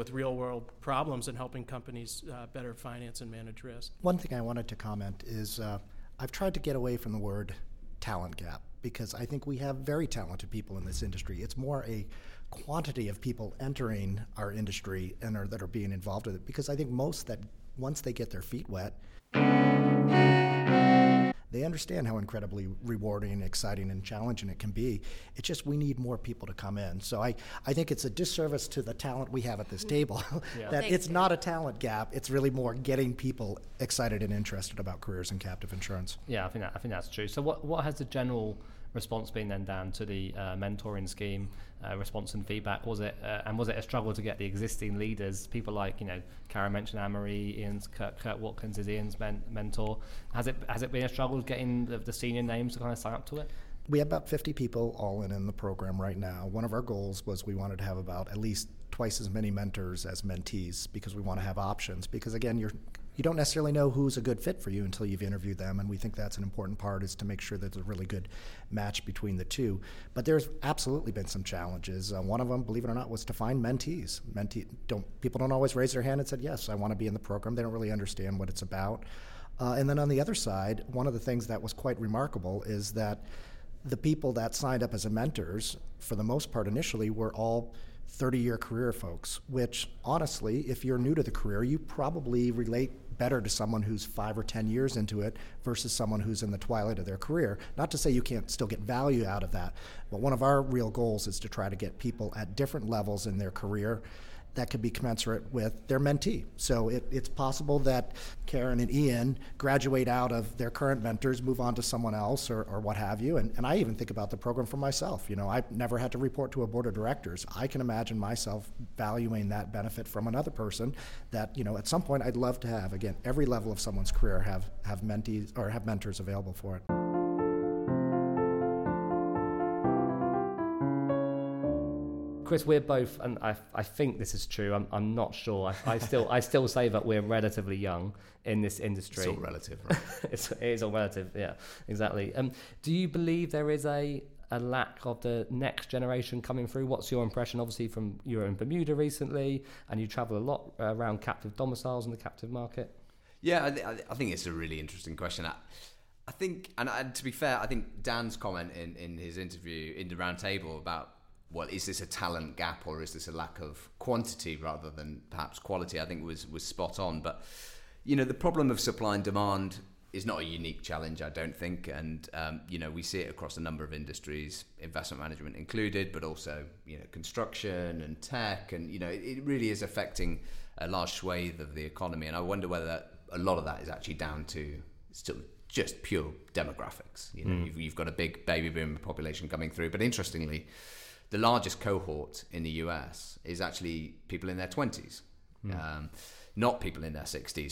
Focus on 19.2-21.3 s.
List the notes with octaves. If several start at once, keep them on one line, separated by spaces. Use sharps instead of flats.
C#2 D3 B3 C#4
C#3 D#4 F#4
C2 C4 F#4